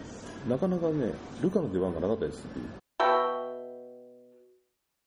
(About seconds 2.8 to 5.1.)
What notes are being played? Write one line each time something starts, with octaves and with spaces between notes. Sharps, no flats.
B2 F#4 E5 G5